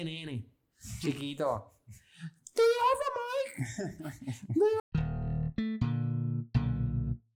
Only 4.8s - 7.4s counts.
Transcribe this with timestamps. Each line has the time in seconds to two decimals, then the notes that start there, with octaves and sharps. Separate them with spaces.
4.95 D#1 D#3
5.58 A3
5.81 A#2 D3
6.54 B1 A#2 D3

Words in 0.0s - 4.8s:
nenes chiquitos. Do you have a mic? Do you